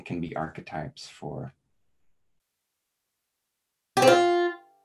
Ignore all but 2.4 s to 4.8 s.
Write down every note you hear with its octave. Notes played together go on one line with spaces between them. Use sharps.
G4
C4
F4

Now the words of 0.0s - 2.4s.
can be archetypes for